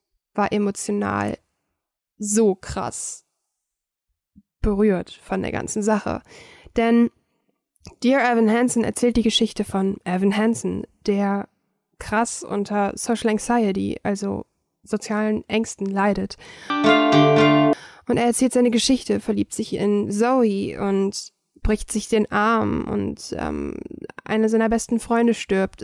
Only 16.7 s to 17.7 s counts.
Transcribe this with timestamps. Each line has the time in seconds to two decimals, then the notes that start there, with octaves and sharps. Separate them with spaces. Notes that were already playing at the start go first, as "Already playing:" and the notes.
Already playing: D4 G4 G5
16.84 A3 F4 F5
17.12 D3 G4 G5
17.36 A3 F4 F5